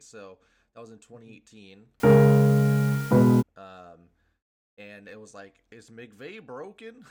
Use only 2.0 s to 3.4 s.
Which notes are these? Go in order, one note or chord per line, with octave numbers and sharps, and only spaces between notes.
C#3 G#3 A#4
B2 G#3 B4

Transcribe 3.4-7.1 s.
Um, and it was like, is McVay broken?